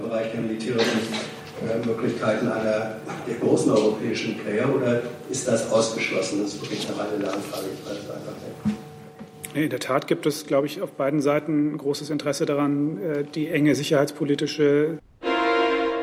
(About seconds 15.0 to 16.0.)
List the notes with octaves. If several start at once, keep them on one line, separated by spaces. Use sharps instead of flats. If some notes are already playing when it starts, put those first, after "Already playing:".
C#4 E4 F4 A#4 C5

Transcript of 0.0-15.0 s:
Bereich der militärischen äh, Möglichkeiten einer der großen europäischen Player oder ist das ausgeschlossen? Das ist wirklich eine reine Lernfrage. Ich weiß einfach nicht. In der Tat gibt es, glaube ich, auf beiden Seiten großes Interesse daran, äh, die enge sicherheitspolitische